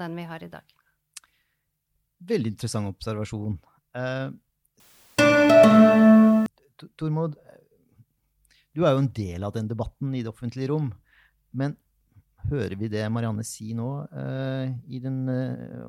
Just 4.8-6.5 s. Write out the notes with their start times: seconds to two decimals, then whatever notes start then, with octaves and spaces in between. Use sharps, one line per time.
5.19 D4
5.49 E5
5.63 A3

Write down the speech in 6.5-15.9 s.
Tormod, du er jo en del av den debatten i det offentlige rom. Men hører vi det Marianne si nå uh, i den uh,